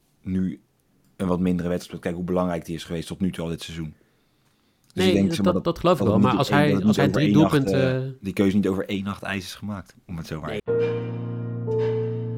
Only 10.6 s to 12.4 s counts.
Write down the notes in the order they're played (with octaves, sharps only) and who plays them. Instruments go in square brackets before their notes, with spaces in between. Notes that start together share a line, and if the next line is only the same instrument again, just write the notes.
[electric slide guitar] A#2 F3 C4 D#4 [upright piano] A#4
[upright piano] A4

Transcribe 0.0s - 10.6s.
nu een wat mindere wedstrijd speelt, kijk hoe belangrijk die is geweest tot nu toe al dit seizoen. Dus nee, denk, dat, dat, dat, geloof ik wel. Maar als hij, als hij drie doelpunten... Uh, die keuze niet over één nacht ijs is gemaakt, om het zo maar nee,